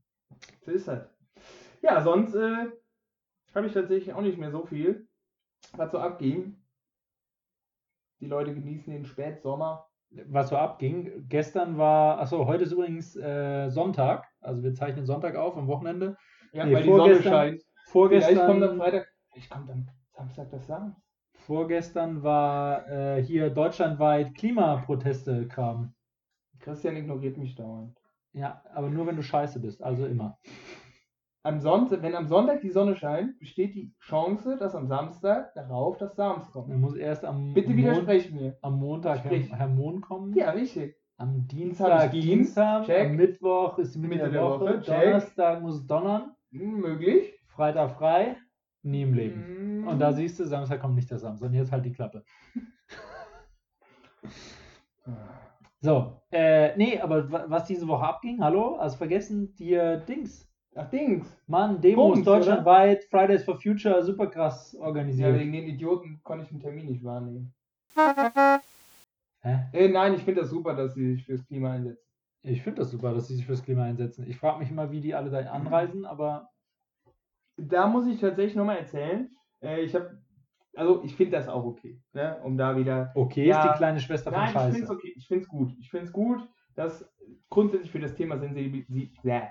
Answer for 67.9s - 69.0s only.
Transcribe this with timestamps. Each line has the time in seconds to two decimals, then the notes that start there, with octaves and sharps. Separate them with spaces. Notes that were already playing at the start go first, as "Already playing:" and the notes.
67.97 D#4
68.06 C#4
68.17 C#4
68.22 A#3
68.37 C#4